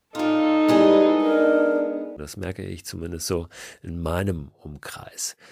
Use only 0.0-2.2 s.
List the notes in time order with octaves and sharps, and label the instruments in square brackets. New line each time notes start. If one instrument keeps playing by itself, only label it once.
[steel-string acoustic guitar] A#2 F4 [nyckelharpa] D#4 A4
[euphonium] G3 [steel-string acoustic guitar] G#3 B3 G#4 [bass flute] E4
[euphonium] D4 [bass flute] A#4